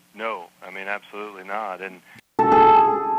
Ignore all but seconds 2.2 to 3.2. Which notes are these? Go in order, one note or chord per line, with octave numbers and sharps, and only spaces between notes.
A4
G#4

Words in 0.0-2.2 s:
No, I mean absolutely not, and,